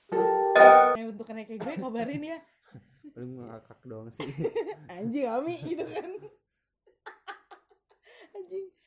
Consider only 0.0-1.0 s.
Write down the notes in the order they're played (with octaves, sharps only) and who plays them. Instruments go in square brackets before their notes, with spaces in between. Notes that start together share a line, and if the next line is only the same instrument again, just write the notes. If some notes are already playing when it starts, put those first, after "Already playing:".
[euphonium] G4 [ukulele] A4 A#4
[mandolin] B3 A#4 F#5 [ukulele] C5 G5 [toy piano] D#5